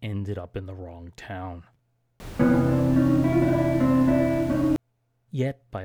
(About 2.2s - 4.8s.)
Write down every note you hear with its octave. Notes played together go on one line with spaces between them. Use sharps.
F2 C3 E3 B3 C#4
C4 D4
C#4 D#4
E4
F4
D4 E4
D#4
D4 E4
C4 D4
D4 E4
C#4 D#4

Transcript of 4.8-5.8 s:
Yet, by